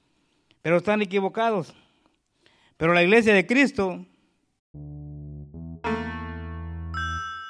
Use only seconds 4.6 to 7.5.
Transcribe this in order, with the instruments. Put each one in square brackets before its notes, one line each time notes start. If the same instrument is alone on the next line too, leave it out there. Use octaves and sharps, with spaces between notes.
[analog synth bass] D2
E2
[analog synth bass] E2 [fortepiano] A3 A#3
[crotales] E6 G6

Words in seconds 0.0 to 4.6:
Pero están equivocados. Pero la iglesia de Cristo